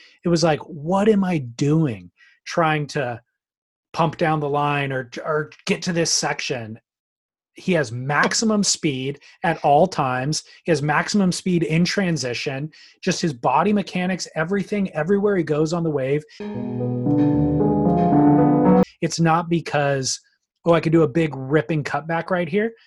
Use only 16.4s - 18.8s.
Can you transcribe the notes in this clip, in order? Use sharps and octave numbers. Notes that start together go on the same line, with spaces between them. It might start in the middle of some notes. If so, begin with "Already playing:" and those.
Already playing: G#3
B2
B3
D3
D#2
G#3
F3
D3
B3
F#3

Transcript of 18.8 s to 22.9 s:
It's not because oh, I could do a big ripping cutback right here.